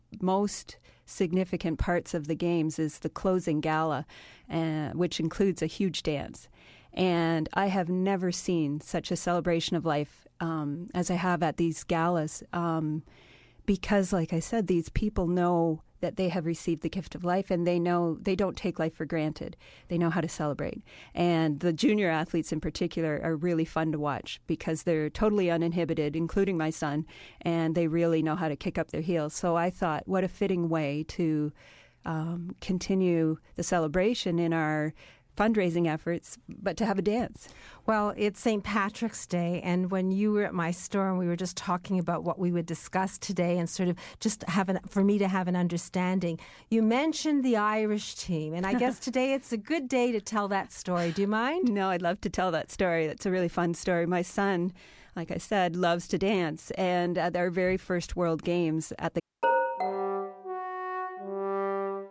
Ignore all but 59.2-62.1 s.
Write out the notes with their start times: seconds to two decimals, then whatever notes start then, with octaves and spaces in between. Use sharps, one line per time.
59.43 C5 A#5
59.80 G3 F#5
60.44 F#4
61.20 G3